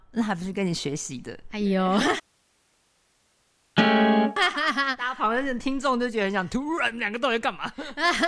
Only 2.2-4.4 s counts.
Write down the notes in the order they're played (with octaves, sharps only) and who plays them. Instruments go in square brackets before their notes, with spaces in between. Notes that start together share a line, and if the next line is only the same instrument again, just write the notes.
[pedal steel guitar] G#3 A3 C#4 G4